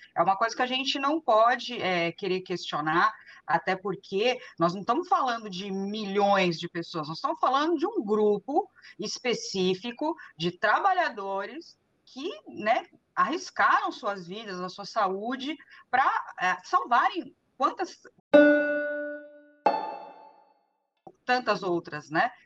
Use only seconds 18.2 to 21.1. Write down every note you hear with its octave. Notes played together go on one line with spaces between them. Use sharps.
D4
A5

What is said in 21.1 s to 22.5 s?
tantas outras, né?